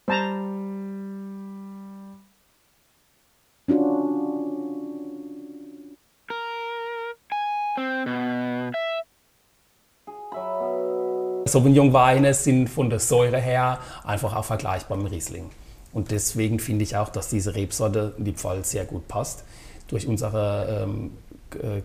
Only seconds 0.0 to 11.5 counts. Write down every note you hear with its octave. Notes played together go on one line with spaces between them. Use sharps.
G3 C5 A5 A#5
C#4 D4 F4 F#4
A#4
G#5
C4
B2
E5
G#4
F#3 E5 B5
B2